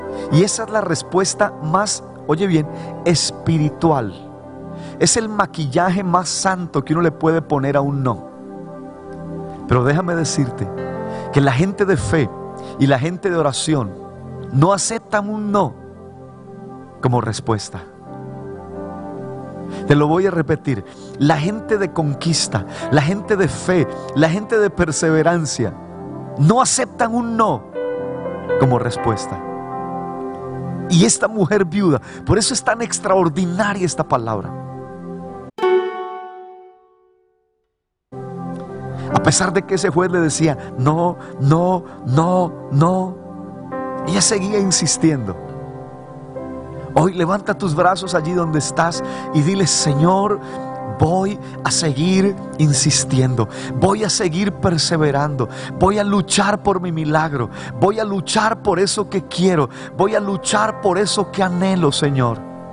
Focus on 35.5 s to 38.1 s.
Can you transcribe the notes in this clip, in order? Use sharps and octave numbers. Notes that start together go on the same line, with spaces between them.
F#4 A4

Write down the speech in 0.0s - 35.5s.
Y esa es la respuesta más, oye bien, espiritual. Es el maquillaje más santo que uno le puede poner a un no. Pero déjame decirte que la gente de fe y la gente de oración no aceptan un no como respuesta. Te lo voy a repetir. La gente de conquista, la gente de fe, la gente de perseverancia, no aceptan un no como respuesta. Y esta mujer viuda, por eso es tan extraordinaria esta palabra.